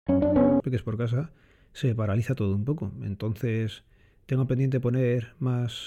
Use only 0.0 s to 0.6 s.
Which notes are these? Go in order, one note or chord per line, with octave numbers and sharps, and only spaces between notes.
F#2 C#4
F#2 D4
C#3 B3 C#4